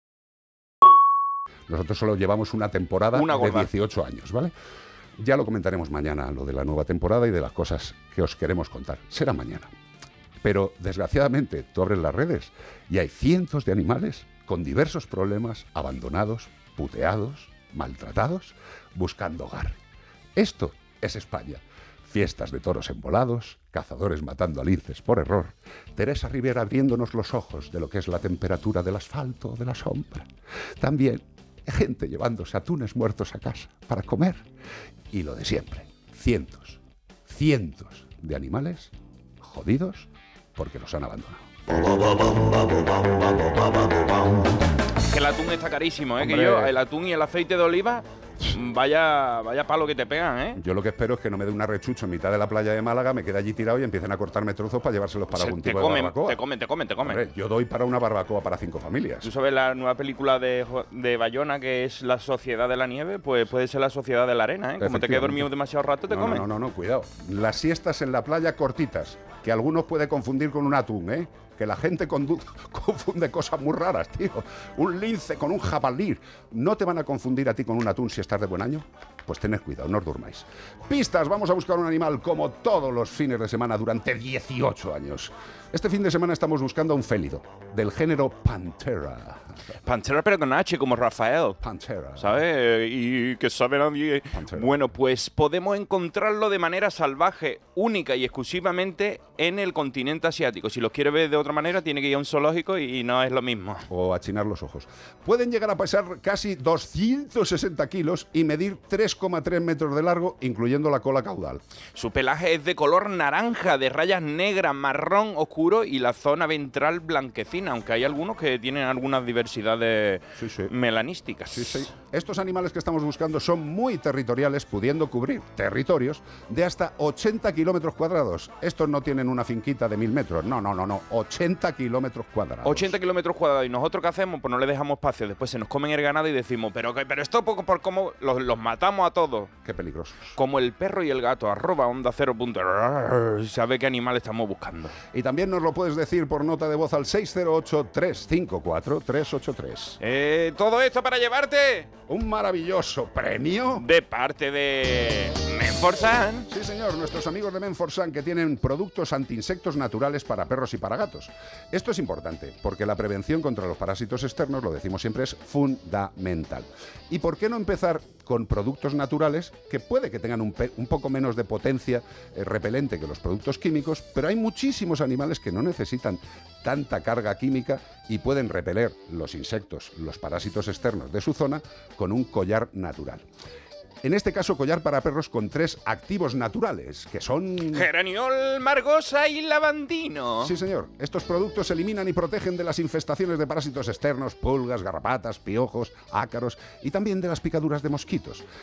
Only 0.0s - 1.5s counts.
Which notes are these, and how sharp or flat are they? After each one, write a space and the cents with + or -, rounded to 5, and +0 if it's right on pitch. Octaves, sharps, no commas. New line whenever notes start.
C#6 +10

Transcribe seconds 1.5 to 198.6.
nosotros solo llevamos una temporada Una de gorda. 18 años, ¿vale? Ya lo comentaremos mañana, lo de la nueva temporada y de las cosas que os queremos contar. Será mañana. Pero desgraciadamente tú abres las redes y hay cientos de animales con diversos problemas, abandonados, puteados, maltratados, buscando hogar. Esto es España. Fiestas de toros embolados, cazadores matando a linces por error, Teresa Rivera abriéndonos los ojos de lo que es la temperatura del asfalto o de la sombra. También gente llevándose atunes muertos a casa para comer. Y lo de siempre, cientos, cientos de animales jodidos porque los han abandonado. Que el atún está carísimo, ¿eh? Que yo, el atún y el aceite de oliva, vaya, vaya palo que te pegan, ¿eh? Yo lo que espero es que no me dé una rechucho en mitad de la playa de Málaga, me quede allí tirado y empiecen a cortarme trozos para llevárselos para Se- algún te tipo comen, de barbacoa. te comen, te comen, te comen. Hombre, yo doy para una barbacoa para cinco familias. Tú sabes la nueva película de, Jo- de Bayona que es La Sociedad de la Nieve, pues puede ser La Sociedad de la Arena, ¿eh? Como te quedes Efectivamente. dormido demasiado rato, te no, comen. No, no, no, cuidado. Las siestas en la playa cortitas, que algunos puede confundir con un atún, ¿eh? Que la gente condu- confunde cosas muy raras, tío. Un lince con un jabalí. ¿No te van a confundir a ti con un atún si estás de buen año? Pues tened cuidado, no os durmáis. Pistas, vamos a buscar un animal como todos los fines de semana durante 18 años. Este fin de semana estamos buscando a un félido, del género Pantera. Pantera pero con H, como Rafael. Pantera. ¿Sabes? Y que sabe nadie. Pantera. Bueno, pues podemos encontrarlo de manera salvaje, única y exclusivamente en el continente asiático. Si los quiere ver de otra manera, tiene que ir a un zoológico y, y no es lo mismo. o achinar los ojos. Pueden llegar a pesar casi 260 kilos y medir 3,3 metros de largo, incluyendo la cola caudal. Su pelaje es de color naranja, de rayas negras, marrón oscuro y la zona ventral blanquecina, aunque hay algunos que tienen algunas diversidades Sí, sí. melanísticas. Sí. Estos animales que estamos buscando son muy territoriales, pudiendo cubrir territorios de hasta 80 kilómetros cuadrados. Estos no tienen una finquita de mil metros, no, no, no, no, 80 kilómetros cuadrados. 80 kilómetros cuadrados y nosotros qué hacemos pues no le dejamos espacio después se nos comen el ganado y decimos pero pero esto poco por cómo los, los matamos a todos Qué peligrosos. como el perro y el gato arroba onda cero punto sabe qué animal estamos buscando Y también nos lo puedes decir por nota de voz al 608-354-383. Eh, todo esto para llevarte Un maravilloso premio. de parte de Menforsan Sí, señor, nuestros amigos de Menforsan que tienen productos antiinsectos naturales para perros y para gatos. Esto es importante porque la prevención contra los parásitos externos, lo decimos siempre, es fundamental. ¿Y por qué no empezar con productos naturales que puede que tengan un, poco menos de potencia eh, repelente que los productos químicos, pero hay muchísimos animales que no necesitan tanta carga química y pueden repeler los insectos, los parásitos externos de su zona con un collar natural. En este caso, collar para perros con tres activos naturales, que son... Geraniol, Margosa y Lavandino Sí, señor. Estos productos eliminan y protegen de las infestaciones de parásitos externos, pulgas, garrapatas, piojos, ácaros y también de las picaduras de mosquitos.